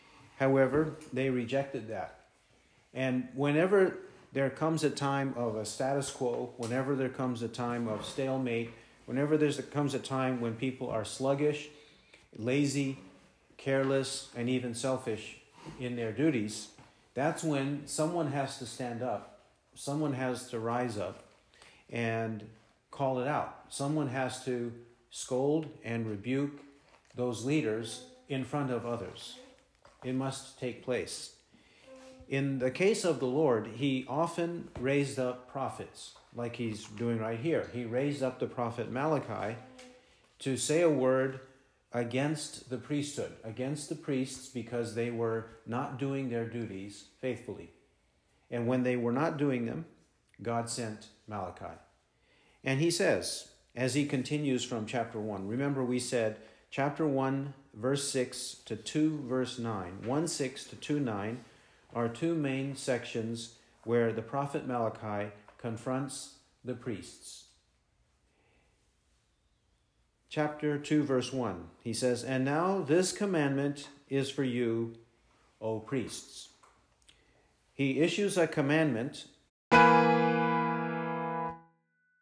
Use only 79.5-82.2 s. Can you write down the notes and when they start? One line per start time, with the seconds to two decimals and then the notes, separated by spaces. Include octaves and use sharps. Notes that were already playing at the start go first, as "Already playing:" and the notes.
79.72 E3 A#3 B4 G#5 F#6 D#7